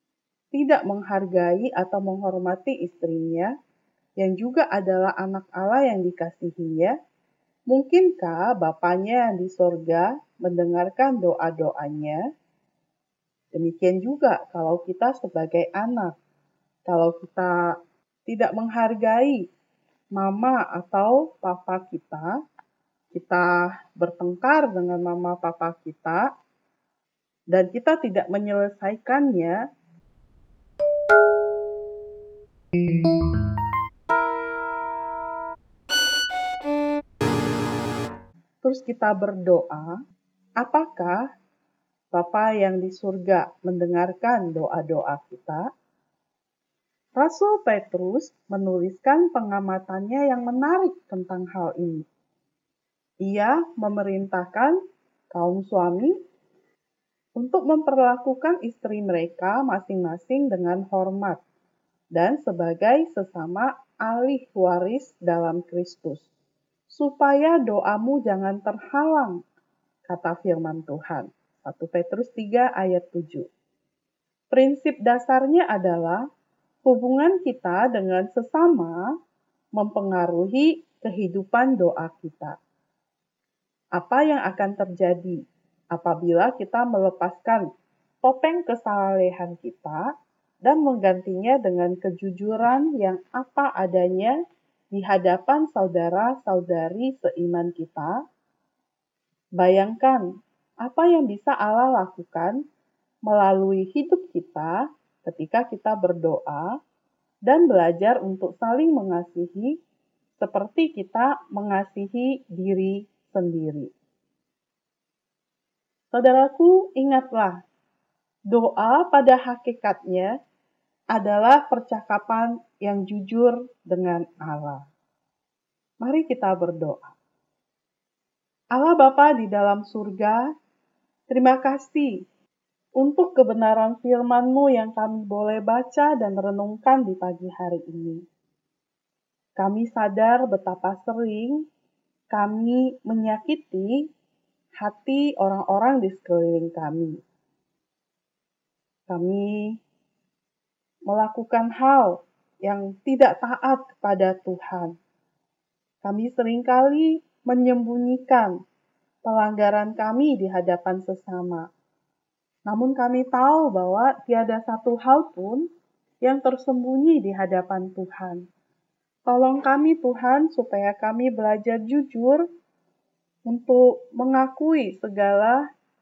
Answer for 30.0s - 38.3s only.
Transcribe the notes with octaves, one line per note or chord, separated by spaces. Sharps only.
D5
G#4 E5 G#5 F6 F#6
F3
E3
E4
D#2
G#2
A#5
C6
E4 A#4
F#6
F#5
D4
F#2 A#2 D3 A#3 D4 G#4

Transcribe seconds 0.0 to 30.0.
tidak menghargai atau menghormati istrinya, yang juga adalah anak Allah yang dikasihinya, mungkinkah Bapaknya yang di sorga mendengarkan doa-doanya? Demikian juga kalau kita sebagai anak, kalau kita tidak menghargai mama atau papa kita, kita bertengkar dengan mama papa kita, dan kita tidak menyelesaikannya,